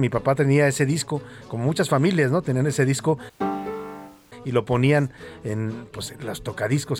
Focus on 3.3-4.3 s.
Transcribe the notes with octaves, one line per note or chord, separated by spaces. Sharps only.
D2 D3 G3 G4
A4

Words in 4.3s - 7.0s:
y lo ponían en pues, los tocadiscos